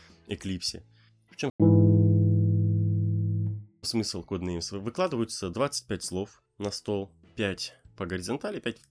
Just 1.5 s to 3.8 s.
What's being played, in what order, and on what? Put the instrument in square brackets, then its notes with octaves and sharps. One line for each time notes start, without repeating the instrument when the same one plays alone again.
[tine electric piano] G#2 E3